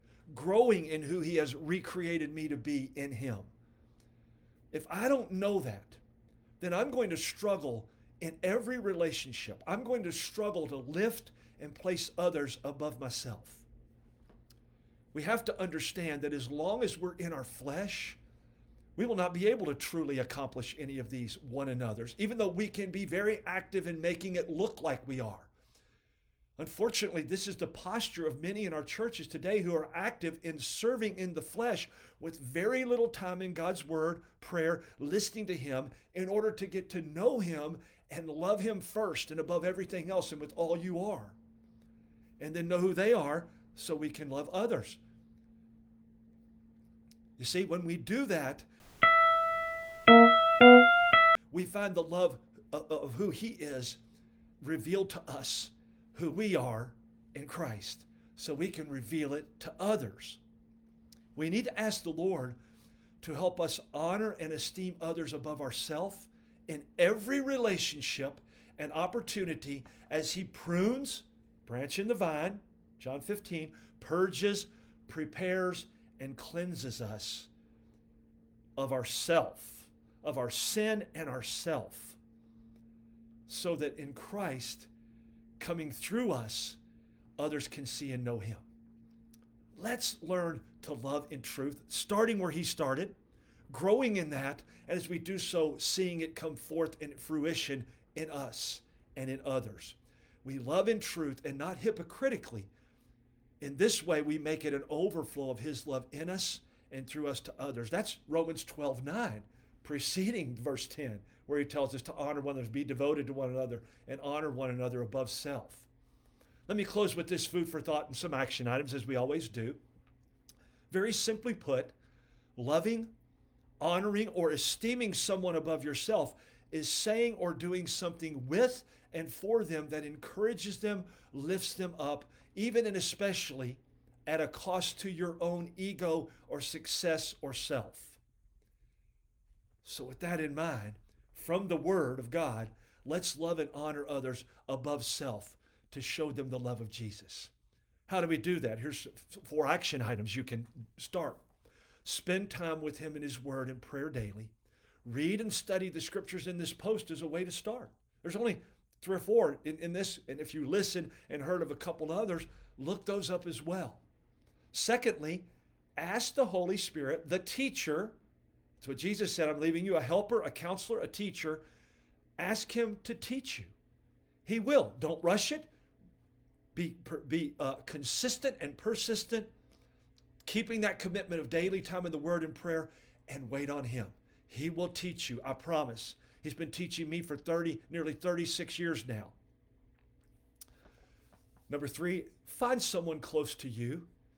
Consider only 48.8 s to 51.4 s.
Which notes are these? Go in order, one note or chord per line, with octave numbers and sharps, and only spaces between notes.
E5
A#3 E5
B3 F5
E5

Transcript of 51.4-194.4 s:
we find the love uh, uh, of who He is revealed to us, who we are in Christ, so we can reveal it to others. We need to ask the Lord to help us honor and esteem others above ourselves in every relationship and opportunity as He prunes, branch in the vine, John 15, purges, prepares, and cleanses us of ourself of our sin and ourself, so that in Christ, coming through us, others can see and know Him. Let's learn to love in truth, starting where He started, growing in that, and as we do so, seeing it come forth in fruition in us and in others. We love in truth and not hypocritically. In this way, we make it an overflow of His love in us and through us to others. That's Romans 12 9 preceding verse 10, where he tells us to honor one another, be devoted to one another, and honor one another above self. Let me close with this food for thought and some action items, as we always do. Very simply put, loving, honoring, or esteeming someone above yourself is saying or doing something with and for them that encourages them, lifts them up, even and especially at a cost to your own ego or success or self. So, with that in mind, from the Word of God, let's love and honor others above self to show them the love of Jesus. How do we do that? Here's four action items you can start. Spend time with Him in His Word and prayer daily. Read and study the scriptures in this post as a way to start. There's only three or four in, in this, and if you listen and heard of a couple others, look those up as well. Secondly, ask the Holy Spirit, the teacher. That's what Jesus said. I'm leaving you a helper, a counselor, a teacher. Ask him to teach you. He will. Don't rush it. Be, be uh, consistent and persistent, keeping that commitment of daily time in the Word and prayer, and wait on Him. He will teach you, I promise. He's been teaching me for 30, nearly 36 years now. Number three, find someone close to you